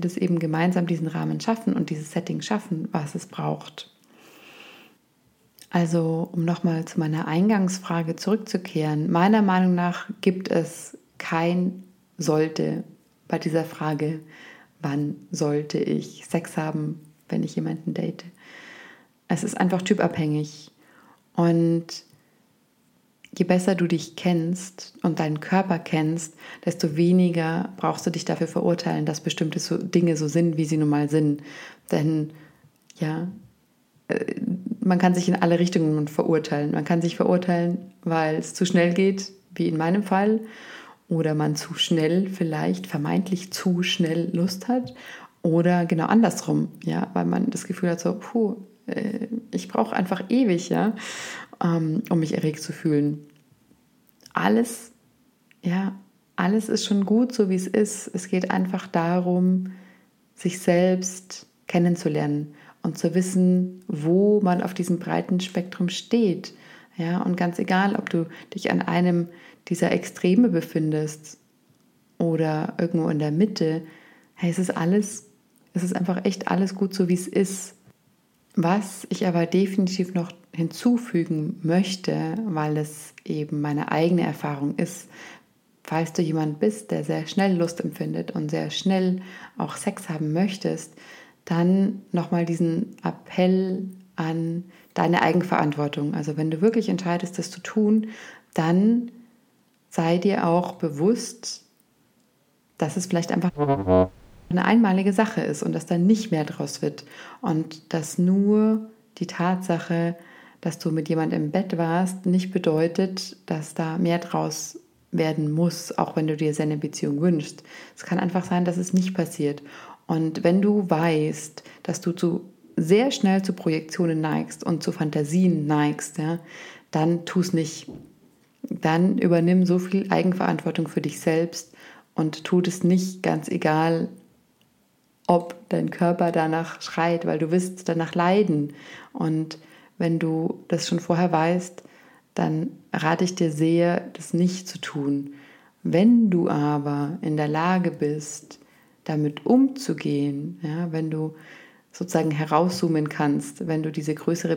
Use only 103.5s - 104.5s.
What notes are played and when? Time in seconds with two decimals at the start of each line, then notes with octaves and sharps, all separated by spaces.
103.57 D3
103.66 C#3
103.75 G2
103.84 F#2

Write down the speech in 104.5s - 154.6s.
eine einmalige Sache ist und dass da nicht mehr draus wird und dass nur die Tatsache, dass du mit jemandem im Bett warst, nicht bedeutet, dass da mehr draus werden muss, auch wenn du dir seine Beziehung wünschst. Es kann einfach sein, dass es nicht passiert. Und wenn du weißt, dass du zu sehr schnell zu Projektionen neigst und zu Fantasien neigst, ja, dann tu es nicht dann übernimm so viel Eigenverantwortung für dich selbst und tut es nicht ganz egal, ob dein Körper danach schreit, weil du wirst danach leiden. Und wenn du das schon vorher weißt, dann rate ich dir sehr, das nicht zu tun. Wenn du aber in der Lage bist, damit umzugehen, ja, wenn du sozusagen herauszoomen kannst, wenn du diese größere